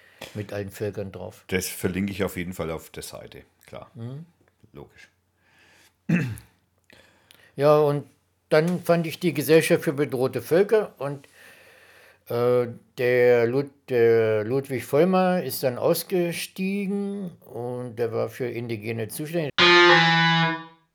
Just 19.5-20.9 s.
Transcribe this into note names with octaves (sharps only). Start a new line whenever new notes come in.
F3
E3